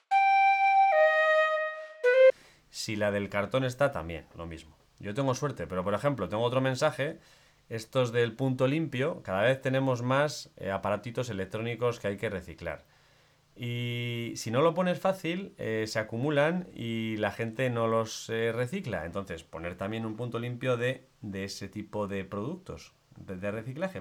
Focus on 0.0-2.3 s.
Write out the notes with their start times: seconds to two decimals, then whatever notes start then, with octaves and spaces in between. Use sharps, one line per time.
0.11 G5
0.92 D#5
2.04 B4
2.14 C5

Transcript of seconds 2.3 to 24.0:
Si la del cartón está, también, lo mismo. Yo tengo suerte, pero por ejemplo, tengo otro mensaje. Estos del punto limpio, cada vez tenemos más eh, aparatitos electrónicos que hay que reciclar. Y si no lo pones fácil, eh, se acumulan y la gente no los eh, recicla. Entonces, poner también un punto limpio de, de ese tipo de productos de, de, reciclaje